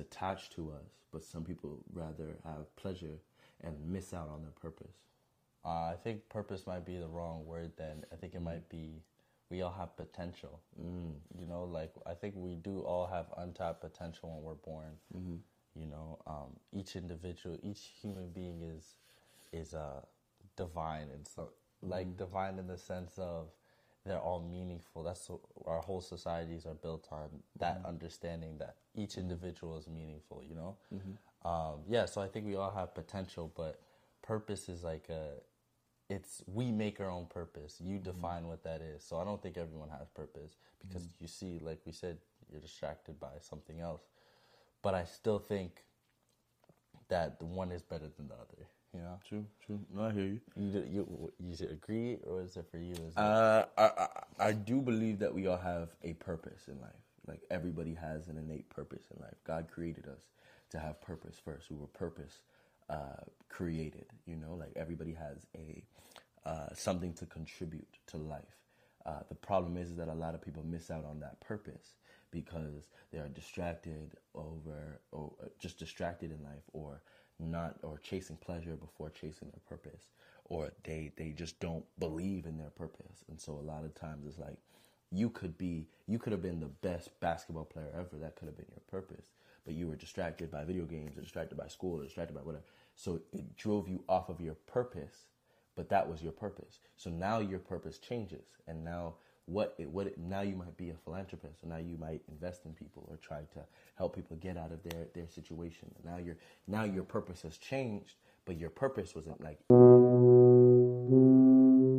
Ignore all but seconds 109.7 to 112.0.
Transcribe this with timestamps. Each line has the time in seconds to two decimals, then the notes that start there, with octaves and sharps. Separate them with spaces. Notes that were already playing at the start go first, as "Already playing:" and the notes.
Already playing: B2
110.11 B2
111.10 C3